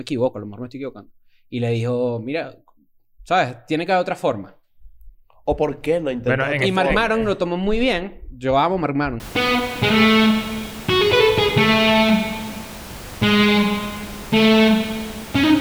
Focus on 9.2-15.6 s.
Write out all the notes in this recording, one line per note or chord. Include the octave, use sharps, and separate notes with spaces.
B3
G#3
A3
F#4
G#4
B4
A4
G#4
A3
G#3
A3
C#4
D#4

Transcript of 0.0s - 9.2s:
equivoco, a lo mejor me estoy equivocando. Y le dijo, mira, ¿sabes? Tiene que haber otra forma. ¿O por qué no en Y Mark Maron lo tomó muy bien. Yo amo Mark Maron.